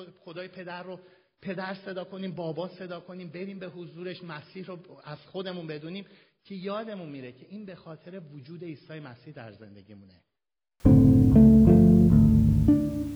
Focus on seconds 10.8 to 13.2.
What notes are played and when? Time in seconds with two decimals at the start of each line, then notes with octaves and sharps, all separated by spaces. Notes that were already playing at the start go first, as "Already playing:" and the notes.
10.85 F#1 A2 D3 C4
11.32 C#2 A3
11.65 G1 F3 A3
12.10 G#1 D2
12.68 D4